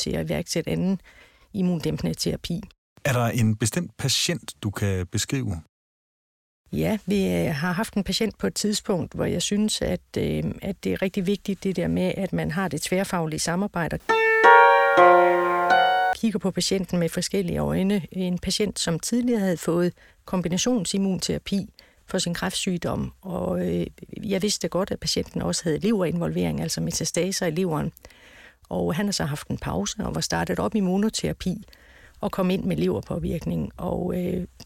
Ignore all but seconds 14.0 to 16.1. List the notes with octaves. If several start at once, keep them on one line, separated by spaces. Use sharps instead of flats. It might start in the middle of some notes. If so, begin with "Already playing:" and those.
A4
A#4 C#5 G5
F3
F#5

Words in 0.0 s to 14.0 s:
til at iværksætte anden immundæmpende terapi. Er der en bestemt patient, du kan beskrive? Ja, vi øh, har haft en patient på et tidspunkt, hvor jeg synes, at, øh, at det er rigtig vigtigt det der med, at man har det tværfaglige samarbejde og